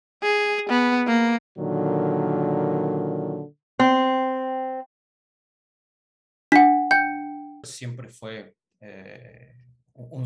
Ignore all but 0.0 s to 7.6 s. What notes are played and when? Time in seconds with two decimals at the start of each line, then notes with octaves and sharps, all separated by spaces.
0.23 G#4
0.69 B3
1.07 A#3
1.59 A#2 D3 D#3 F#3
3.79 C4
6.52 D4 F#5 B6
6.91 G5 G6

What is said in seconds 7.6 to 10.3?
siempre fue eh, un